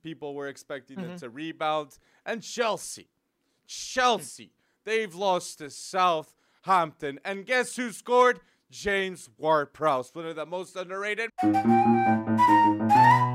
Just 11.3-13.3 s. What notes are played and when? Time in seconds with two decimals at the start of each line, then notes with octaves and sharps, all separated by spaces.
11.38 F#5
11.43 G#2
11.54 G5
11.64 A#2
11.69 G5
11.82 A#2 G#5
11.94 G5
12.06 A2
12.27 A2
12.38 B5
12.48 G#2 A#5
12.64 G#2
12.80 A2
12.90 G#5
12.95 B2 A5
13.04 A#5
13.11 B5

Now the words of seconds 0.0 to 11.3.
People were expecting them Mm-hmm. to rebound. And Chelsea. Chelsea. They've lost to Southampton. And guess who scored? James Ward Prowse, one of the most underrated